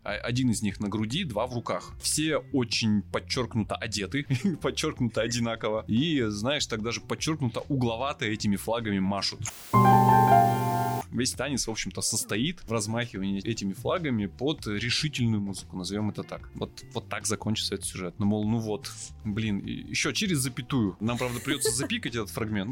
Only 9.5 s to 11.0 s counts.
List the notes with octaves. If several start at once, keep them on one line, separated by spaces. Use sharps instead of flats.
B2 G3 C6
G5
A5
A5
G5
G5
F5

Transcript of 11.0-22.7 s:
Весь танец, в общем-то, состоит в размахивании этими флагами под решительную музыку, назовем это так. Вот, вот так закончится этот сюжет. Ну, мол, ну вот, блин, еще через запятую. Нам, правда, придется запикать этот фрагмент.